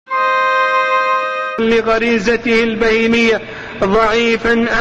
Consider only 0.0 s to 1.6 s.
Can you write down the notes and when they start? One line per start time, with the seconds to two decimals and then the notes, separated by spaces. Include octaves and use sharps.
0.11 C5 D#5 C6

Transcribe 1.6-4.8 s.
لغريزته البهيمية ضعيفا